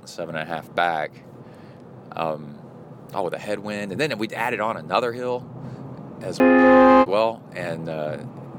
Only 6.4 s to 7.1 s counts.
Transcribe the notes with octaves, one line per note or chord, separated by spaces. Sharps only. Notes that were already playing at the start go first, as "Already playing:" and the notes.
Already playing: C4 F4 G#4
C5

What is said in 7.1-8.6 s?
well, and uh,